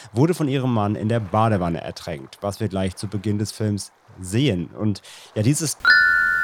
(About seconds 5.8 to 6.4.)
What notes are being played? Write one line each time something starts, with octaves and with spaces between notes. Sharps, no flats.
F6 F#6 A6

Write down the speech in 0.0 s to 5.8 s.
wurde von ihrem Mann in der Badewanne ertränkt, was wir gleich zu Beginn des Films sehen. Und ja, dieses